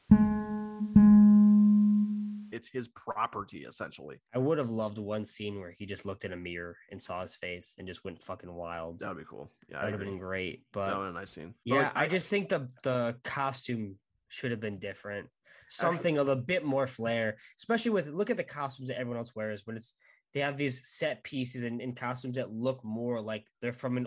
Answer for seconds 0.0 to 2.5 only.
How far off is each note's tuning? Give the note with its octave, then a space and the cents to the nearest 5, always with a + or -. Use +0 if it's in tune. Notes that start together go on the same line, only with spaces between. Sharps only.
G#3 +30
G#3 +5